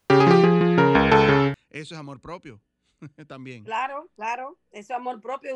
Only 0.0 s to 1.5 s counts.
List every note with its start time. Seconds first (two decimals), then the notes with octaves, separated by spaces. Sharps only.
0.10 C#3 G4
0.20 G#4
0.27 F3 G4
0.43 F3 G#4
0.61 F3
0.77 C#3 A#4
0.95 C#2
1.12 C#2 A4
1.29 C#3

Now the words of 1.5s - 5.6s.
Eso es amor propio. También. Claro, claro, eso es amor propio.